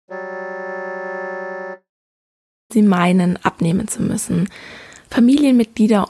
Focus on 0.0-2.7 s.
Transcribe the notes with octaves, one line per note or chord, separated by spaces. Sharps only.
F#3 G3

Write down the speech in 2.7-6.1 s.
sie meinen, abnehmen zu müssen. Familienmitglieder